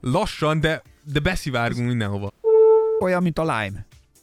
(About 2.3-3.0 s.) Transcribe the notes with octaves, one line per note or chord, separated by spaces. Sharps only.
A4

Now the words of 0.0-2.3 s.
Lassan, de, de beszivárgunk mindenhova.